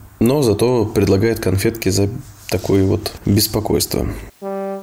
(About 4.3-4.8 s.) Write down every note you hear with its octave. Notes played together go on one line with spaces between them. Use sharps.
G3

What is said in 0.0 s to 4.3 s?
Но зато предлагает конфетки за такое вот беспокойство.